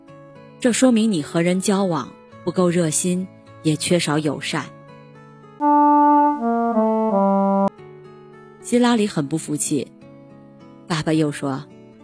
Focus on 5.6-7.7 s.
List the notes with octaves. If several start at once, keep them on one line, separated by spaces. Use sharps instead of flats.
D4
A#3
A3
G3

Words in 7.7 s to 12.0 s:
希拉里很不服气。爸爸又说